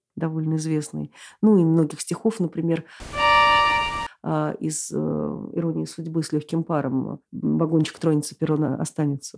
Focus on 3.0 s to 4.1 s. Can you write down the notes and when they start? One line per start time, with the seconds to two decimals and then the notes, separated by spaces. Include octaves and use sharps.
3.15 D5 A#5